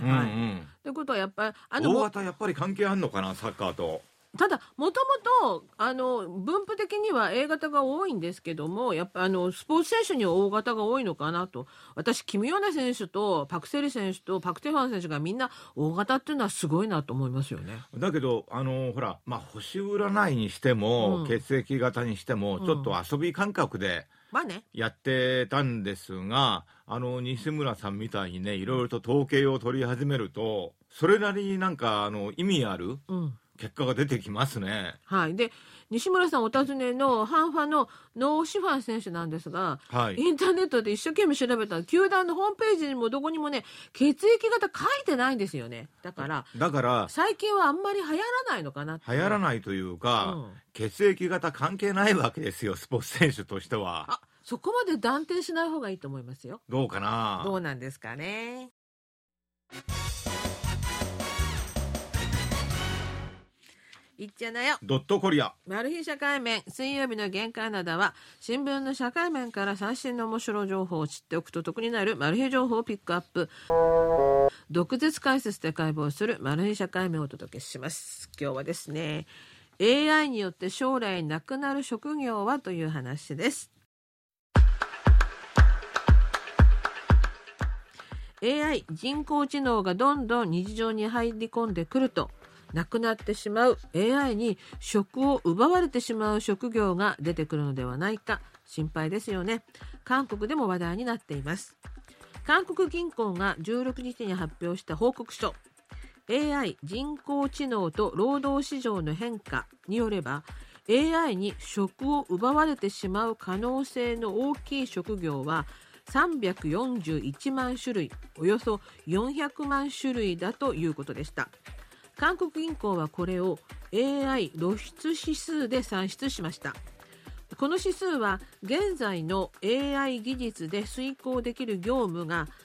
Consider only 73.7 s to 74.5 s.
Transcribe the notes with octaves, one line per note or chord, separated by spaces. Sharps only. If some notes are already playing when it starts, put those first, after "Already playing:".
Already playing: E3
C#3